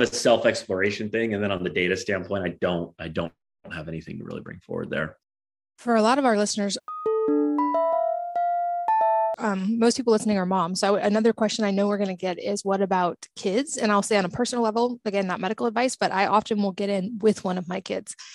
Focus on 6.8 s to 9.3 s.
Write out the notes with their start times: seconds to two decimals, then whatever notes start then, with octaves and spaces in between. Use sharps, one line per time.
6.88 D#6
7.06 A4
7.28 D4
7.58 B5
7.74 E5
7.93 F5
8.36 F5
8.88 A5
9.01 E5